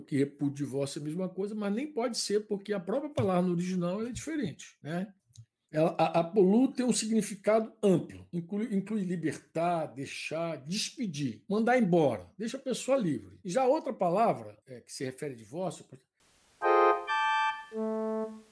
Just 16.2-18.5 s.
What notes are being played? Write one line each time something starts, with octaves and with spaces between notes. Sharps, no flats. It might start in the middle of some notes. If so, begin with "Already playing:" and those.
F4 G#4 A4 C5 D#5 G5
A5 D6 G6
A3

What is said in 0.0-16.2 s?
que repúdio divórcio é a mesma coisa, mas nem pode ser, porque a própria palavra no original é diferente. Né? Ela, a, a polu tem um significado amplo, inclui, inclui libertar, deixar, despedir, mandar embora, deixa a pessoa livre. E já outra palavra, é, que se refere a divórcio,